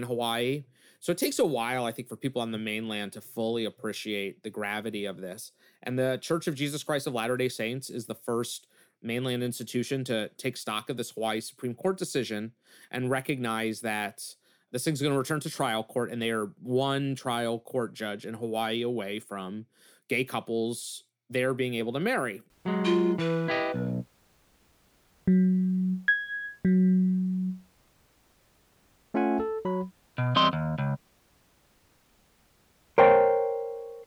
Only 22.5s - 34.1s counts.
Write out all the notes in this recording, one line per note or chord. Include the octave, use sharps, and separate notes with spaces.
F#3 G#3
F4
E3 B4
E4 G4 D#5
B1
F#3
G#6
F#3
A3 C#4 F4 E5 F#5 G#5
A4
F#3 B5
B2
E2 G3 C4 D#5 C6
D#2
C#2
A#4 C5 C#5 G5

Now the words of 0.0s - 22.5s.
hawaii. So it takes a while i think for people on the mainland to fully appreciate the gravity of this. And the church of jesus christ of latter day saints is the first mainland institution to take stock of this Hawaii Supreme Court decision and recognize that this thing's going to return to trial court and they are one trial court judge in Hawaii away from gay couples there being able to marry.